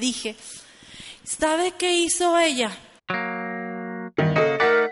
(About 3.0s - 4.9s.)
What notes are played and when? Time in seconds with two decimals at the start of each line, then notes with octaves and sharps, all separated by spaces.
3.10 F#3 A#3
4.18 E2 G2 D#3
4.36 C#3 A#3 F#4 A4 D#5
4.60 A3 D#4 A#4 D5 F#5 B6